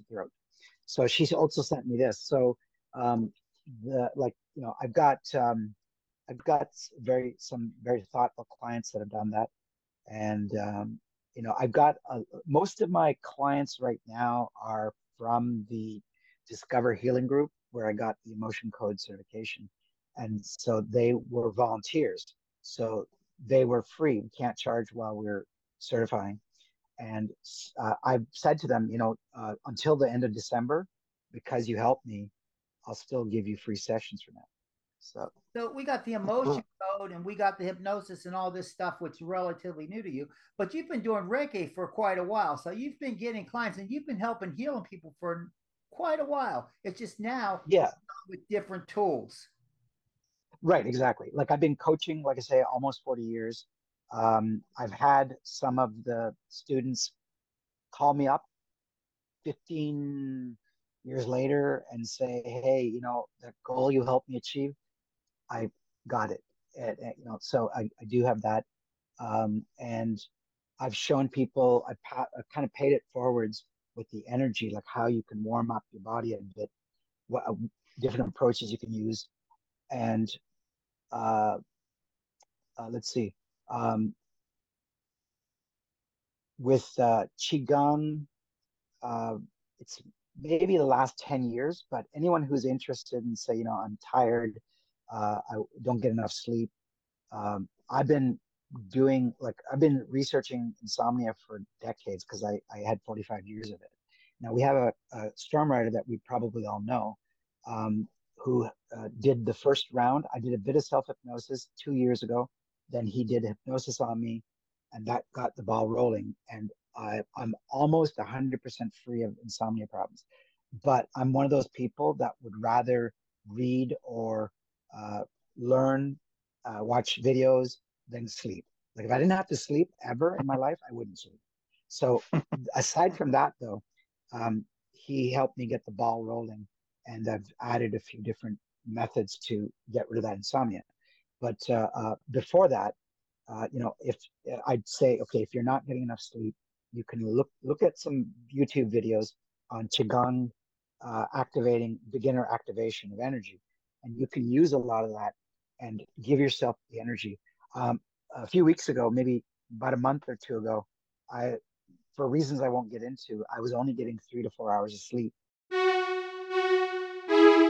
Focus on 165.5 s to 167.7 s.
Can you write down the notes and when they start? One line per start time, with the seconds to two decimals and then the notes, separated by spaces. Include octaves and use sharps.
165.70 F#4
166.49 F#4
167.27 E4 G#4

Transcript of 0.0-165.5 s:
the throat. So she's also sent me this. So um, the like you know I've got um, I've got very some very thoughtful clients that have done that, and um, you know I've got uh, most of my clients right now are from the Discover Healing Group where I got the emotion code certification, and so they were volunteers. So they were free. We can't charge while we're certifying. And uh, I've said to them, you know, uh, until the end of December, because you helped me, I'll still give you free sessions for that. So, so we got the emotion code and we got the hypnosis and all this stuff, which is relatively new to you. But you've been doing Reiki for quite a while, so you've been getting clients and you've been helping healing people for quite a while. It's just now, yeah, with different tools. Right, exactly. Like I've been coaching, like I say, almost 40 years. Um, I've had some of the students call me up 15 years later and say, "Hey, you know, the goal you helped me achieve, I got it." And, you know, so I, I do have that, um, and I've shown people. I've, pa- I've kind of paid it forwards with the energy, like how you can warm up your body a bit, what uh, different approaches you can use, and uh, uh, let's see, um, with uh, qigong, uh, it's maybe the last ten years. But anyone who's interested in, say, you know, I'm tired, uh, I don't get enough sleep. Um, I've been doing like I've been researching insomnia for decades because I, I had 45 years of it. Now we have a, a storm rider that we probably all know. Um, who uh, did the first round. I did a bit of self hypnosis two years ago. Then he did hypnosis on me, and that got the ball rolling. And I, I'm almost 100% free of insomnia problems. But I'm one of those people that would rather read or learn, uh, watch videos then sleep. Like if I didn't have to sleep ever in my life, I wouldn't sleep. So aside from that, though, um, he helped me get the ball rolling and I've added a few different methods to get rid of that insomnia. But uh, uh, before that, uh, you know, if I'd say, okay, if you're not getting enough sleep, you can look look at some YouTube videos on qigong uh, activating beginner activation of energy, and you can use a lot of that and give yourself the energy. Um, a few weeks ago, maybe about a month or two ago, I, for reasons I won't get into, I was only getting three to four hours of sleep